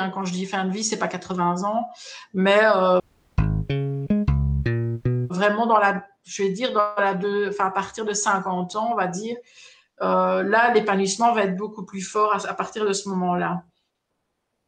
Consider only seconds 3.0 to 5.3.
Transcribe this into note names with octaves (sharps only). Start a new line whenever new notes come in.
G#1
C#3
G#3
C#2
A#2
B2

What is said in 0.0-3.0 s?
Hein. Quand je dis fin de vie, c'est pas 80 ans, mais euh,